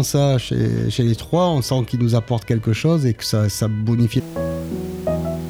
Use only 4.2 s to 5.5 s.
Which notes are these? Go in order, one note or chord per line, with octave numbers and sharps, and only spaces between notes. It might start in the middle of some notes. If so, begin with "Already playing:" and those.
Already playing: E3
E2 C#5
F#3
E2 D#5
E5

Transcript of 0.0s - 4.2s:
ça chez, chez les trois, on sent qu'ils nous apportent quelque chose et que ça, ça bonifie